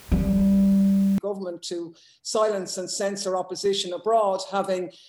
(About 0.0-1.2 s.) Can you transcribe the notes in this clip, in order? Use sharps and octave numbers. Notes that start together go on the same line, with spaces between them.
G3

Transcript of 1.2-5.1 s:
government to silence and censor opposition abroad, having